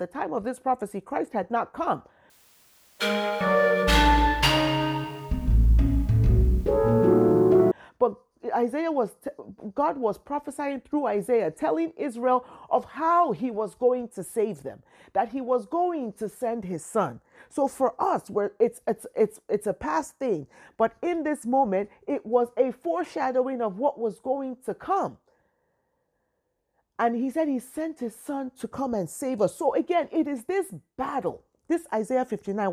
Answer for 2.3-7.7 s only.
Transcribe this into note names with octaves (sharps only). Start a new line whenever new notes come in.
G#3 A#4
F#3 D5
A1 D4 A5
C#3 D#4 A#5
C4
A1 A3
C#4
A2
E1 B1
G#4 A4 B4 C#5
A#2 A#3 A4
F#3 G3 B3 D#4 F4 F#4
E3
G3 E4 F#4 E5